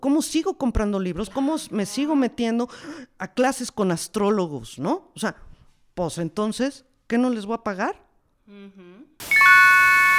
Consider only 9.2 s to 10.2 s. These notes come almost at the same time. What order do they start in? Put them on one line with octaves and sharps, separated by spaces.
C#7 A6 C#6 F#6